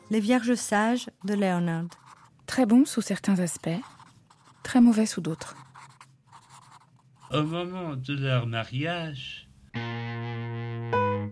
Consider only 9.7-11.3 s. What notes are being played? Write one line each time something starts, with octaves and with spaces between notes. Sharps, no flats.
A#2
G#2 B4